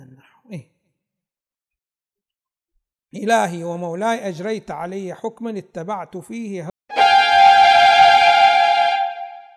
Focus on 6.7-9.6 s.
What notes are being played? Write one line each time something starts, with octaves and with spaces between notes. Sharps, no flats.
F5 G5 G#5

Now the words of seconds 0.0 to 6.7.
النحو. إيه. إلهي ومولاي أجريت علي حكما اتبعت فيه